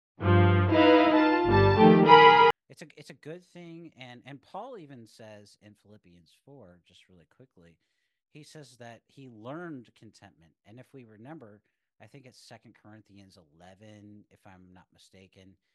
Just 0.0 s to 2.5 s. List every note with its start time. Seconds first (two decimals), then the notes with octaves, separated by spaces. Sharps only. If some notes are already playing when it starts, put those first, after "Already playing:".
0.20 G2 F3
0.71 D#4 E4 B4 D#5 F5
1.15 F4 A5
1.46 G1 G3 A5
1.77 D#3 F3 A3 G4
2.06 G#4 A#4 A#5 B5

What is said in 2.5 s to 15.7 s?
it's a it's a good thing. And and Paul even says in Philippians four, just really quickly he says that he learned contentment. And if we remember, I think it's Second Corinthians 11, if I'm not mistaken.